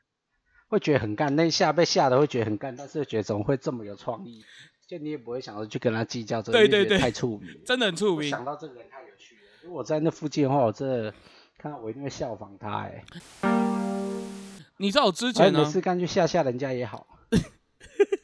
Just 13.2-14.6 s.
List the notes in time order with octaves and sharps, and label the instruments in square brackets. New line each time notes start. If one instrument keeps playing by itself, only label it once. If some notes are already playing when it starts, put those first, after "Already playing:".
[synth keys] G3 A#3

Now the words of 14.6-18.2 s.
你知道我之哎，前呢、没事干去吓吓人家也好。